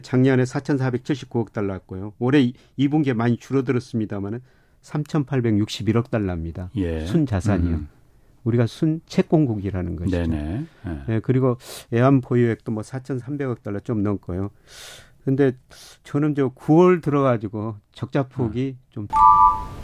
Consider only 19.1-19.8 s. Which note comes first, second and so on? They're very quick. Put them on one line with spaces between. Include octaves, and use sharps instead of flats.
A5 D6 B5